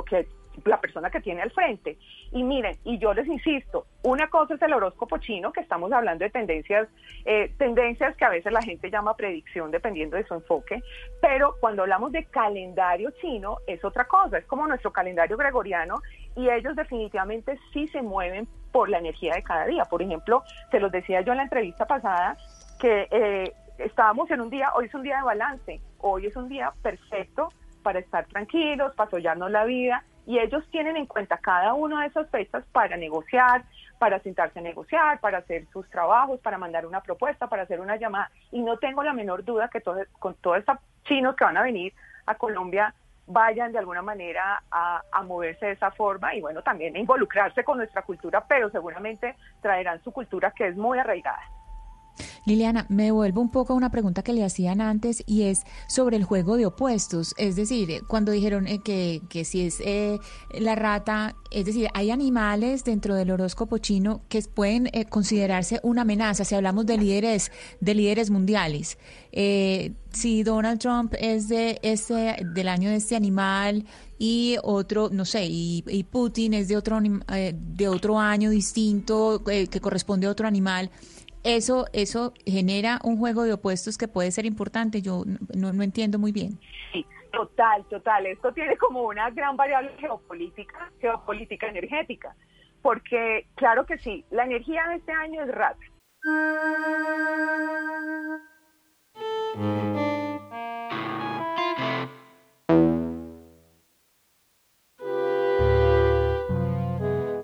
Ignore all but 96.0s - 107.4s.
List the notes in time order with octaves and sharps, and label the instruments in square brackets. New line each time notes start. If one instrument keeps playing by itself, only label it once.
[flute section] D#4 G6
[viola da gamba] A4
G#2
D4
[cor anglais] A#3
[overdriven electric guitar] C#2 A2
[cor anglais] G#5
E4
[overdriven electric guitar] F4
C3 A3
[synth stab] E2
[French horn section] C#3 F4 G4 [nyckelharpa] B4
[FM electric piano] D2 A2
[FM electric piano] F#2 C3 F#3 [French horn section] F3
[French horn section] E3 G#3 B3 [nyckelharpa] G#4